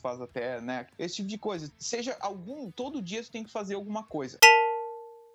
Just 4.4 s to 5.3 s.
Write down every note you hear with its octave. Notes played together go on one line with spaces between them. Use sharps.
A#4 A5 B6 D#7 F7